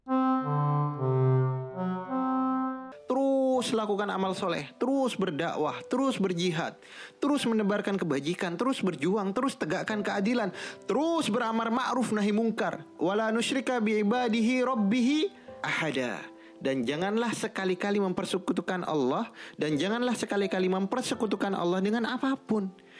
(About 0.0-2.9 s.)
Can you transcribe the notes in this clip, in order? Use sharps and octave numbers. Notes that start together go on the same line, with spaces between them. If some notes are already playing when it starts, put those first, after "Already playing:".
C4
D3
C3
F#3
C4